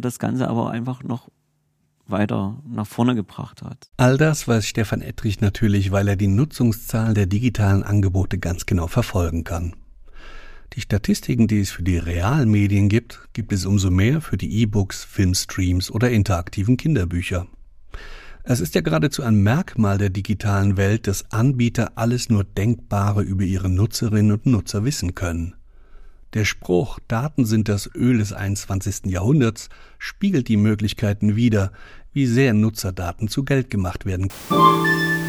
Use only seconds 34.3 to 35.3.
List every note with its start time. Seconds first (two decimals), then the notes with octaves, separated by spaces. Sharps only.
34.50 E3 A3 D4 G4 D5 D6
34.58 C6
34.65 D6
34.84 A6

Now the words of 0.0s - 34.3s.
das Ganze aber einfach noch weiter nach vorne gebracht hat. All das weiß Stefan Ettrich natürlich, weil er die Nutzungszahlen der digitalen Angebote ganz genau verfolgen kann. Die Statistiken, die es für die realen Medien gibt, gibt es umso mehr für die E-Books, Filmstreams oder interaktiven Kinderbücher. Es ist ja geradezu ein Merkmal der digitalen Welt, dass Anbieter alles nur Denkbare über ihre Nutzerinnen und Nutzer wissen können. Der Spruch Daten sind das Öl des 21. Jahrhunderts spiegelt die Möglichkeiten wider, wie sehr Nutzerdaten zu Geld gemacht werden